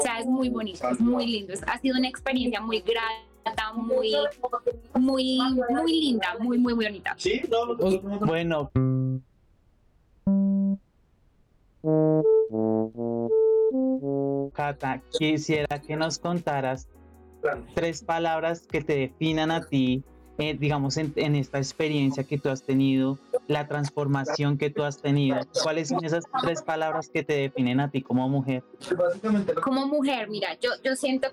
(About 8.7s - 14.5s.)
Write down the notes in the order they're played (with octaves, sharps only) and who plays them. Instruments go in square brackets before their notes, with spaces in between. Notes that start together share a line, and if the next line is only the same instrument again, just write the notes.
[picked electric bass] C3
[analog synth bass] G3
[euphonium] D#3
A4
A2
A#2
A4
C4
C#3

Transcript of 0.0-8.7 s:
sea, es muy bonito, es muy lindo. Ha sido una experiencia muy grande muy, muy, muy linda, muy, muy, muy bonita. Bueno,